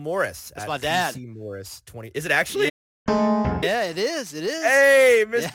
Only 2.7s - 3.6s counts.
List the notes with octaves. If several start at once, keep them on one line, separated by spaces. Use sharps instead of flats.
G#3 A3
C2 F2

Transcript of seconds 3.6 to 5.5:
Yeah, it is. It is. Hey, Mr.